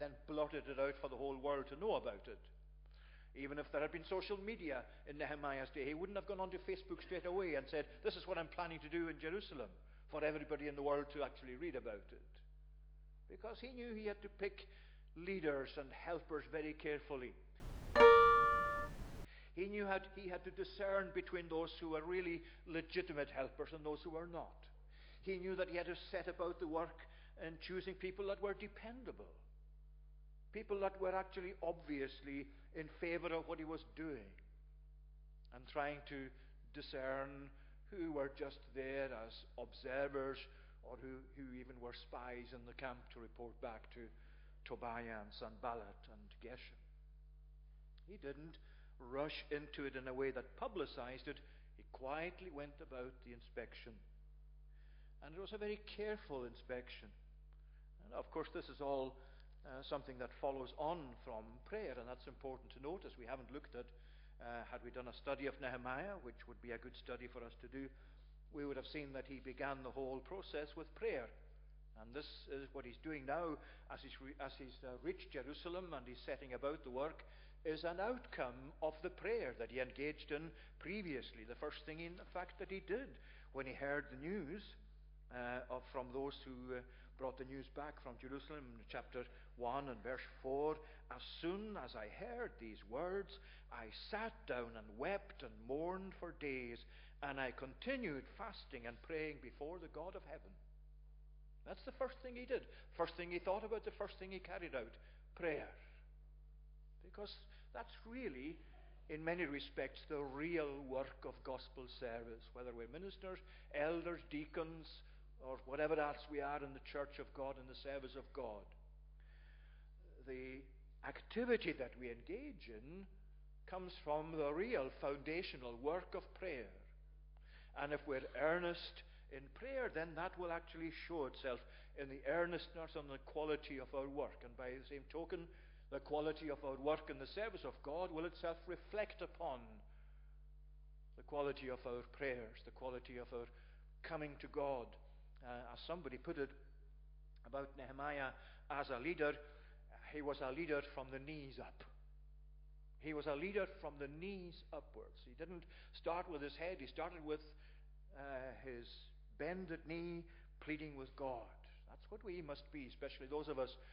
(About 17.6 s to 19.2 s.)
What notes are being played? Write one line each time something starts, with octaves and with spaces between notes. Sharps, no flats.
A#4 D5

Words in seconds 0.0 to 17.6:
then blotted it out for the whole world to know about it. Even if there had been social media in Nehemiah's day, he wouldn't have gone onto Facebook straight away and said, This is what I'm planning to do in Jerusalem, for everybody in the world to actually read about it. Because he knew he had to pick leaders and helpers very carefully.